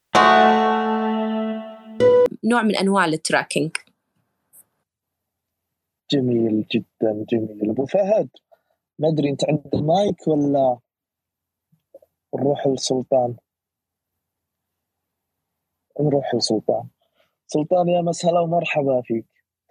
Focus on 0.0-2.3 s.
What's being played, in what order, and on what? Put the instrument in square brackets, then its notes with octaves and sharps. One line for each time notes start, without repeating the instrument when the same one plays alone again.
[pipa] G#3 F#4 [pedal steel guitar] A3
[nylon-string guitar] B4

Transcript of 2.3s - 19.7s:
نوع من أنواع التراكينج. جميل جدا جميل أبو فهد ما أدري أنت عندك مايك ولا نروح لسلطان نروح لسلطان. سلطان يا مسهلا ومرحبا فيك.